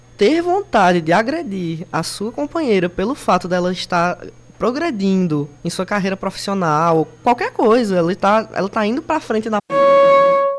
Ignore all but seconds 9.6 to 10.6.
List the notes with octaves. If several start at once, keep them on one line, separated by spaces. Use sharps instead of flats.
C#5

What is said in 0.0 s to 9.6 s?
ter vontade de agredir a sua companheira pelo fato dela estar progredindo em sua carreira profissional, qualquer coisa, ela tá, ela tá indo pra frente na